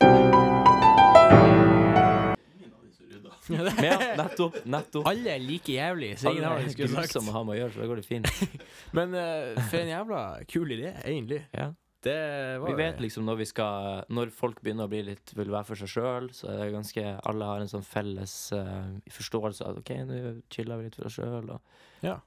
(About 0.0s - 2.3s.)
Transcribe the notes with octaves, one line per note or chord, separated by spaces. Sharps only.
C2 B2 G3 C4 G5
B5
B5
A5
G5
E5
B1 A2 E3 G3
F#5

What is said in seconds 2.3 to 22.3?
Ingen av de som rydda. Ja, nettopp. nettopp. Alle er like jævlige, så ingen har er skulle sagt. å ha med å gjøre, så da går det fint. Men uh, for en jævla kul idé, egentlig. Ja. Det var Vi vet liksom når vi skal Når folk begynner å bli litt vil være for seg sjøl, så er det ganske Alle har en sånn felles uh, forståelse av OK, nå chiller vi litt for oss sjøl, og Ja.